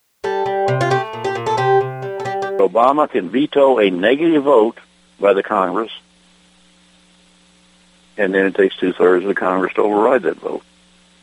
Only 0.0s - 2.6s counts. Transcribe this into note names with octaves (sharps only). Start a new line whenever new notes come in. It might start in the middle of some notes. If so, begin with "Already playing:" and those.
G3 A4
G3
C3
F4
A3 G4
A#2
G4
A#2
A4
C3 G4
C3
G3
A4
G3 G4
G4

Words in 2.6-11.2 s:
Obama can veto a negative vote by the Congress, and then it takes two-thirds of the Congress to override that vote.